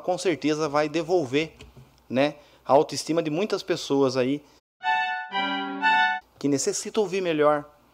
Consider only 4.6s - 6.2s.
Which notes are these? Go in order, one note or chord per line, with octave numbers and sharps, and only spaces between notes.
F#5 A5
G3 C#4 G5 B5
F#5 A5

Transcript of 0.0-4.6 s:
com certeza vai devolver né, a autoestima de muitas pessoas aí